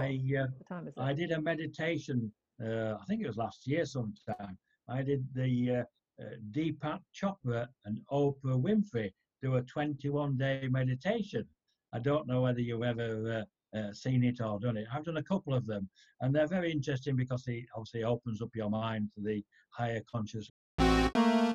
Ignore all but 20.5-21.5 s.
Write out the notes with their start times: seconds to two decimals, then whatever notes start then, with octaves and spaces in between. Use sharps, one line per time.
20.78 A1 C4 F#4
21.15 A3 A#3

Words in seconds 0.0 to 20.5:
I uh, what time is it? I did a meditation. Uh, I think it was last year sometime. I did the uh, uh, Deepak Chopra and Oprah Winfrey do a 21 day meditation. I don't know whether you've ever uh, uh, seen it or done it. I've done a couple of them, and they're very interesting because it obviously opens up your mind to the higher conscious